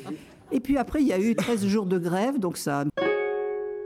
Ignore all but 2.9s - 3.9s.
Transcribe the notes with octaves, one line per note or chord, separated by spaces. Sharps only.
F#4 G#4 C#5